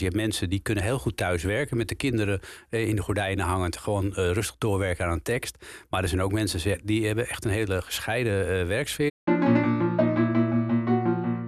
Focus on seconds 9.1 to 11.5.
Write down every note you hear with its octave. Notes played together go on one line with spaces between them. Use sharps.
F3 D4
A#2 C#4
D4
A#2
F3
A#2 D#4
A#2 E4
A#2 E4
A#2
A#2
A#2 F#4
F3
A#2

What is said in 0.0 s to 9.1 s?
Je hebt mensen die kunnen heel goed thuis werken. Met de kinderen eh, in de gordijnen hangend. Gewoon eh, rustig doorwerken aan een tekst. Maar er zijn ook mensen die hebben echt een hele gescheiden werksfeer.